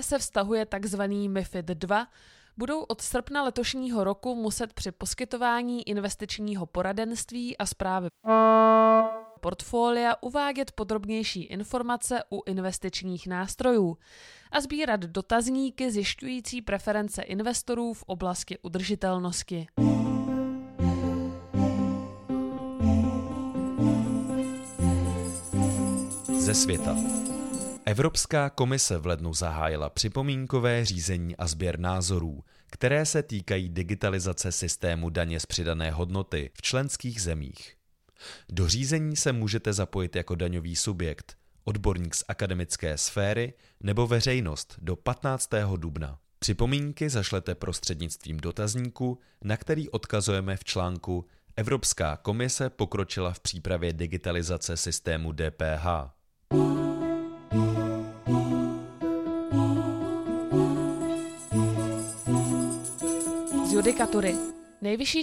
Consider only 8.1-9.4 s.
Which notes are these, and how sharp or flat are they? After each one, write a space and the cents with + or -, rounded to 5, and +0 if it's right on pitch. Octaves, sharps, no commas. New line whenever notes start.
A3 +15